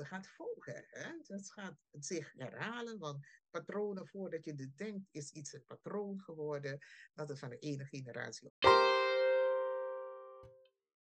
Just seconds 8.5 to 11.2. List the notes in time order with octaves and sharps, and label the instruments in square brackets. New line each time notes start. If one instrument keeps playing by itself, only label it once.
[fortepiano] G4 A#4 C6 [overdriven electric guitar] C5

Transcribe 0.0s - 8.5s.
gaat volgen. Hè? Dat gaat zich herhalen, want patronen voordat je dit denkt, is iets een patroon geworden, dat het van de ene generatie